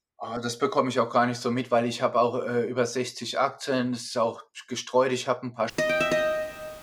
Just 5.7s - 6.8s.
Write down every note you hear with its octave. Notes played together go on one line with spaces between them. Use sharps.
D#5
G5
E5
D#5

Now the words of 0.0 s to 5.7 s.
Ah, das bekomme ich auch gar nicht so mit, weil ich habe auch äh, über 60 Aktien, das ist auch gestreut, ich habe ein paar mhm.